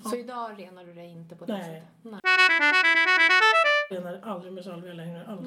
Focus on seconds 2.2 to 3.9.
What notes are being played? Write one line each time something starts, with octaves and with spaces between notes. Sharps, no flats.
F#4
F#4
E4
D4
F#4
E4
E4
F#4
E4
F#4
A4
E5
D5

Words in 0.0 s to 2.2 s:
Så idag renar du dig inte på det Nej, sättet?